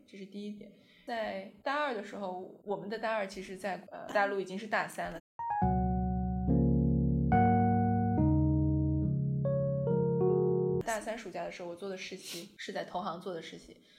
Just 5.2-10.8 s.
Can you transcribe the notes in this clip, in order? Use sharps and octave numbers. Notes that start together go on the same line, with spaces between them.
A#5
G#5
C#2 B2 F#3 F#5
C#2 C#3 F3 A#3 C#4
G#2 F#3 A#3 F#5
D#2 C#3 G#3 D#4
C#3 F3 G#3
C#5
C#3 F3 G#3 A#4
F#4
G#4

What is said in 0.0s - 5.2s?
这是第一点。在大二的时候，我们的大二其实，在呃大陆已经是大三了。